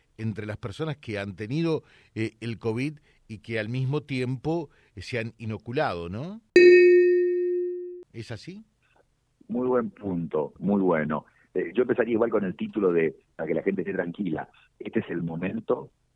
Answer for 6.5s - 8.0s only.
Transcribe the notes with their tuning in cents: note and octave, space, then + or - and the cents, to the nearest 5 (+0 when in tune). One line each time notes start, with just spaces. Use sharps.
F4 +35